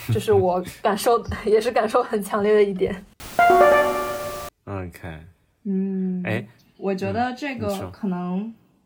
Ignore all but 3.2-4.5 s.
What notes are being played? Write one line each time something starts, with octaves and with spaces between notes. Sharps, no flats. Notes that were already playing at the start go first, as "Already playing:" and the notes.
F5
F#4
D5
D5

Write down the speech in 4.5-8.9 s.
OK，嗯，哎，我觉得这个可能